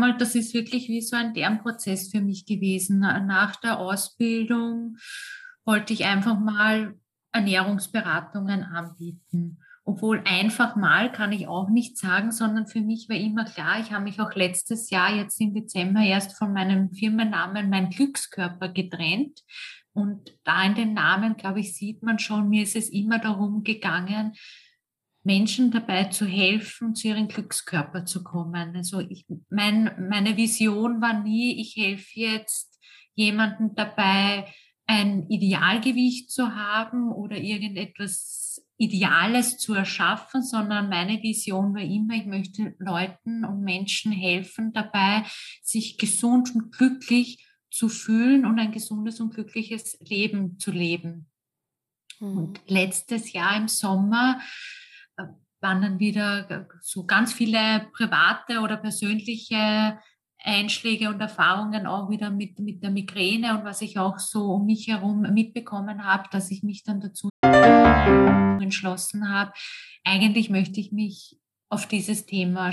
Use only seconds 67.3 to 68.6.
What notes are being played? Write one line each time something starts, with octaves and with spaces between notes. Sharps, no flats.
C3 F5
D5
A#3 D4 F5
D2
C3 G3
G2